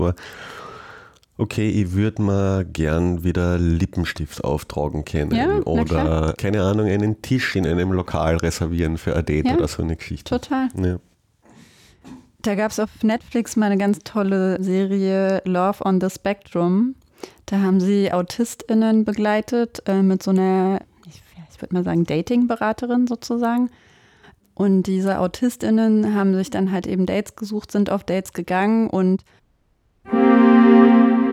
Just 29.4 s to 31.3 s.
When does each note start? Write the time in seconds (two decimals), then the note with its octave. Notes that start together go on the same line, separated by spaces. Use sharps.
30.08 A#3 C4 G4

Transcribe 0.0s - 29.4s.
aber okay, ich würde mal gern wieder Lippenstift auftragen können ja, oder keine Ahnung, einen Tisch in einem Lokal reservieren für ein Date ja, oder so eine Geschichte. Total. Ja. Da gab es auf Netflix mal eine ganz tolle Serie Love on the Spectrum. Da haben sie AutistInnen begleitet äh, mit so einer, ich, ich würde mal sagen, Dating-Beraterin sozusagen. Und diese AutistInnen haben sich dann halt eben Dates gesucht, sind auf Dates gegangen und